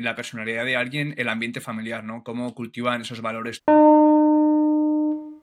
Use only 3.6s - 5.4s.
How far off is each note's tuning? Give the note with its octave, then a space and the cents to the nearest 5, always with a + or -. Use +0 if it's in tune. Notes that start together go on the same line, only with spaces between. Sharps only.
D#4 -40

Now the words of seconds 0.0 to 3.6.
la personalidad de alguien el ambiente familiar, ¿no? Cómo cultivan esos valores